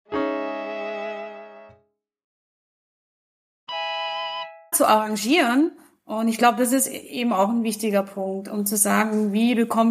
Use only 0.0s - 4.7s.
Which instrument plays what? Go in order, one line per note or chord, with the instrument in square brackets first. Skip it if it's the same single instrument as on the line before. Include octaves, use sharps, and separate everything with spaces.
[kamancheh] G#3 E5 [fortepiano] C#4 D#4 G#4
[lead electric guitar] E2 B5 [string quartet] E5 G#5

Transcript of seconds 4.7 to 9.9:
zu arrangieren. Und ich glaube, das ist eben auch ein wichtiger Punkt, um zu sagen, wie bekommen